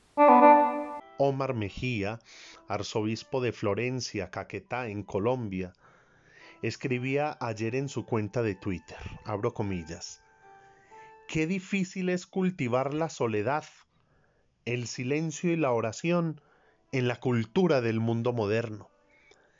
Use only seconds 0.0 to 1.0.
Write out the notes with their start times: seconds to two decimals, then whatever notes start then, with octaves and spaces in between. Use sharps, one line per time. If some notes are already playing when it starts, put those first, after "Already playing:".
0.18 D4
0.29 B3
0.41 D4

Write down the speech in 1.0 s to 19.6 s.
Omar Mejía, arzobispo de Florencia, Caquetá, en Colombia, escribía ayer en su cuenta de Twitter, abro comillas, Qué difícil es cultivar la soledad, el silencio y la oración en la cultura del mundo moderno.